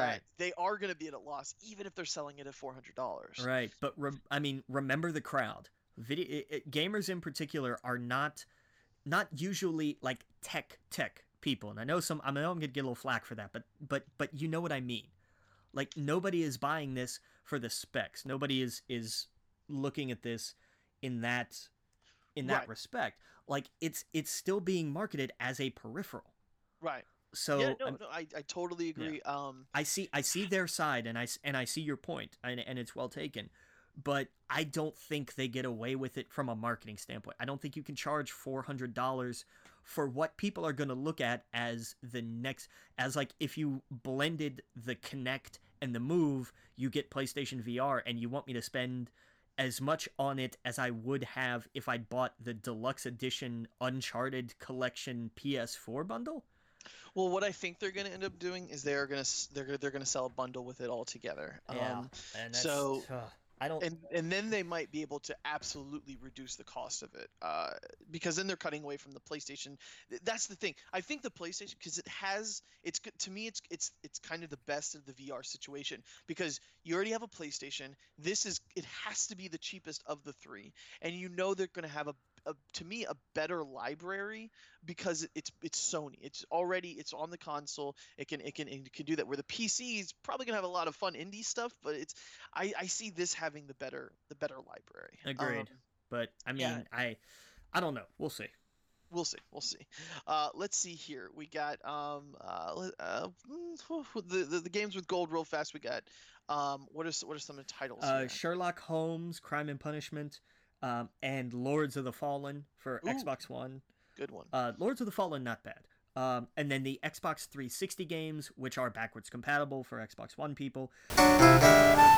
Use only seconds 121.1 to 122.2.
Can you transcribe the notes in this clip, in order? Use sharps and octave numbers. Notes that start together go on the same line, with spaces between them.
F#3 D4 F#4
C3 E4 F4
D3 G3 G#3 E5
A5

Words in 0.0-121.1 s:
that they are going to be at a loss even if they're selling it at $400. Right, but re- I mean, remember the crowd. Video it, it- gamers in particular are not not usually like tech tech people, and I know some. I know I'm gonna get a little flack for that, but but but you know what I mean. Like nobody is buying this for the specs. Nobody is is looking at this in that in that Right. respect. Like it's it's still being marketed as a peripheral. Right. So yeah, no, I'm- no, I, I totally agree. Um I see I see their side and I and I see your point and and it's well taken. But I don't think they get away with it from a marketing standpoint. I don't think you can charge $400 for what people are going to look at as the next as like if you blended the Kinect and the Move, you get PlayStation VR and you want me to spend as much on it as I would have if I'd bought the deluxe edition Uncharted collection PS4 bundle? well what I think they're going to end up doing is they're going to they're they're going to sell a bundle with it all together. Um and so- I don't and and then they might be able to absolutely reduce the cost of it uh, because then they're cutting away from the PlayStation. That's the thing. I think the PlayStation because it has it's to me. It's it's it's kind of the best of the VR situation because you already have a PlayStation. This is it has to be the cheapest of the three, and you know they're going to have a, a to me a better library because it's it's Sony. It's already it's on the console. It can it can it can do that. Where the PC is probably going to have a lot of fun indie stuff, but it's I, I see this having the better the better library. Agreed. Um, But I mean, Yeah. I, I don't know. We'll see. we'll see. We'll see. Uh, let's see here. We got um uh, uh mm, the, the the games with gold real fast. We got um what are what are some of the titles? Uh. Sherlock Holmes, Crime and Punishment, um, and Lords of the Fallen for Ooh. Xbox One. Good one. Uh, Lords of the Fallen, not bad. Um, and then the Xbox 360 games, which are backwards compatible for Xbox One people.